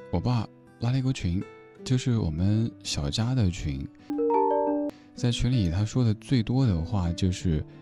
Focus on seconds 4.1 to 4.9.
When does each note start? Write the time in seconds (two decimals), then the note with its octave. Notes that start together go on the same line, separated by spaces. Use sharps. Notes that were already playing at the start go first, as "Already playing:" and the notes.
Already playing: D4
4.18 A#4
4.30 A#5
4.34 G4 A5
4.51 D5
4.67 D4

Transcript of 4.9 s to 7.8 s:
在群里他说的最多的话就是